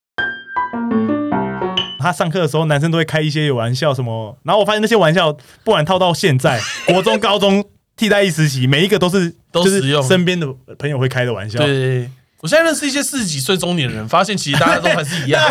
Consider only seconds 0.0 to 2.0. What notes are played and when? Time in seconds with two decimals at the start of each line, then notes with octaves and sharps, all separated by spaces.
0.18 G6
0.56 B5
0.73 A#3
0.91 A2
1.09 D4
1.32 C2
1.61 F#3
1.77 F#7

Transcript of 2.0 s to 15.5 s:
他上课的时候，男生都会开一些有玩笑什么。然后我发现那些玩笑，不管套到现在，国中、高中替代一时期，每一个都是都是用身边的朋友会开的玩笑。对，我现在认识一些四十几岁中年人，发现其实大家都还是一样 大。